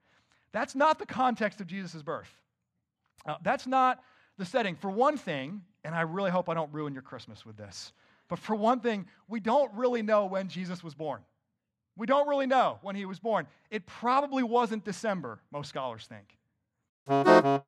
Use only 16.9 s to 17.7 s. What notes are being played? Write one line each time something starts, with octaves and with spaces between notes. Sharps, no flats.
C#3
F3 A3 D#4 F#4
C#3